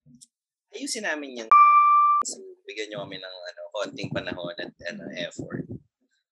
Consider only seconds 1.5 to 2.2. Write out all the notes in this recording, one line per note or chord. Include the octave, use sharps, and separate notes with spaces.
D6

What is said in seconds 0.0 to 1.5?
Ayusin namin yan.